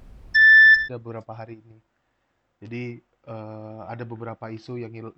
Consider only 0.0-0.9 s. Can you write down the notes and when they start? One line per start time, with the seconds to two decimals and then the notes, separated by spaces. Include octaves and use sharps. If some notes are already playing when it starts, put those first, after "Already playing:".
0.34 A6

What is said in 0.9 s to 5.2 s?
dalam beberapa hari ini. Jadi eh, ada beberapa isu yang